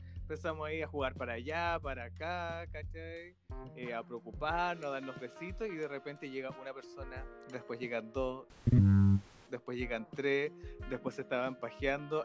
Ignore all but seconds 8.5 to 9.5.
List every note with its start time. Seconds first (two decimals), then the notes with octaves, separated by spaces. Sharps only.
8.67 A#2
8.72 B2
8.77 G2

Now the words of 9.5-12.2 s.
después llegan tres, después se estaban pajeando.